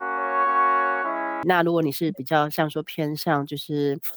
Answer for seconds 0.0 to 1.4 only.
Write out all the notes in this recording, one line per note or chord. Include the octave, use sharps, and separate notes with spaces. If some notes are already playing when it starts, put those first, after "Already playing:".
Already playing: A#3 C#4 F#4
C#5
A#3 C#4 F#4
G#3 C#4 E4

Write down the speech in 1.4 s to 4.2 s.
那如果你是比较像说偏向就是。